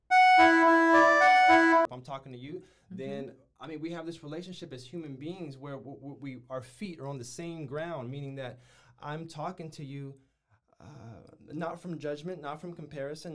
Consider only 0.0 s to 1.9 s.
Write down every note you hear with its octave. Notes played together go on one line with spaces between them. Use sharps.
F#5
E4
E4
D5
F#5
E4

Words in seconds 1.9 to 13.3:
if I'm talking to you, then I mean we have this relationship as human beings where we, we our feet are on the same ground, meaning that I'm talking to you. Uh, not from judgment, not from comparison,